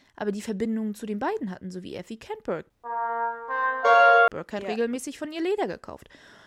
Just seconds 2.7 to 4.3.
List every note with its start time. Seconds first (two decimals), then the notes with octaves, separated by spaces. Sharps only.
2.85 A#3
3.49 C4
3.84 A#4 C#5 F5